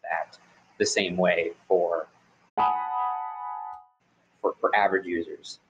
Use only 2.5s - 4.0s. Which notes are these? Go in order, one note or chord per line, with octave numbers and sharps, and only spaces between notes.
F#5 G#5 A5 B5 D#6